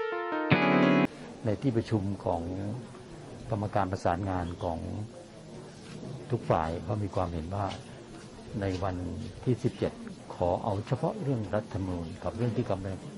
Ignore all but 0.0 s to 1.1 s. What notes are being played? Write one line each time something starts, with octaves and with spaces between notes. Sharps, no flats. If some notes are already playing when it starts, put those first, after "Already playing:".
Already playing: A4 A#4
F4
D#4
D3 F#3 B3 D4 E4 G#4
C#4
C4
C#4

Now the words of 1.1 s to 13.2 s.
ในที่ประชุมของกรรมการประสานงานของทุกฝ่ายก็มีความเห็นว่าในวันที่ 17 ขอเอาเฉพาะเรื่องรัฐธรรมนูญกับเรื่องที่กรรม